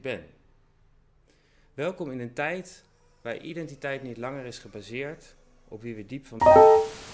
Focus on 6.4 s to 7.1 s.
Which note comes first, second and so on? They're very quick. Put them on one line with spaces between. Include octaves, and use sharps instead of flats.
A#5 D#5 G5 A4